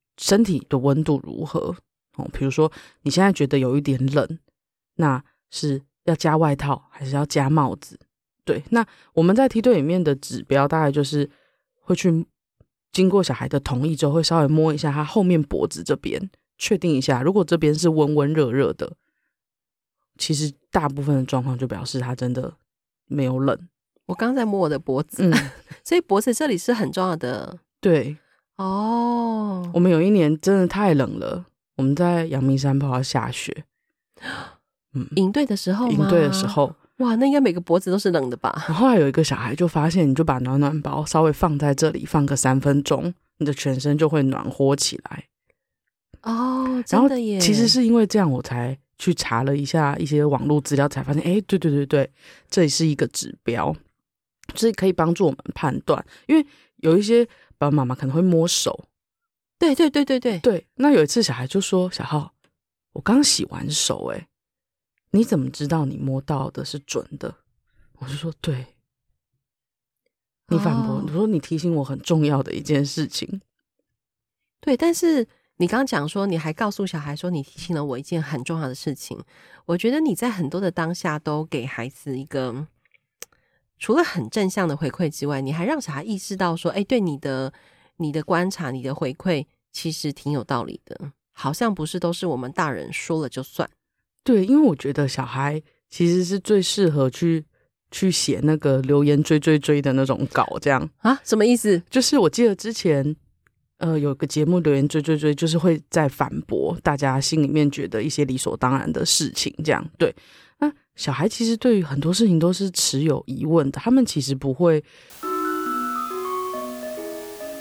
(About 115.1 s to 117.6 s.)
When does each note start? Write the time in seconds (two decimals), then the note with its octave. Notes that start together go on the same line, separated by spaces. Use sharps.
115.23 D#4 F#4 E6
115.45 F#6
115.66 B3 E6
115.96 D#6
116.10 F#4
116.25 C#6
116.53 B3 D#5
116.83 D#5
116.97 E4 G#4
117.41 C#4 D#5